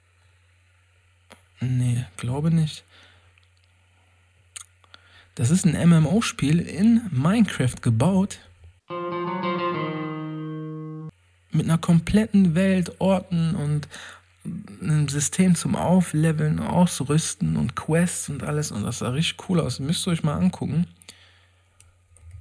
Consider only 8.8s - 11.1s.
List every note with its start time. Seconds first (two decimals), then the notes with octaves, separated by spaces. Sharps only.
8.90 F3
9.12 F3
9.27 F#3
9.43 F3
9.59 F3
9.74 D#3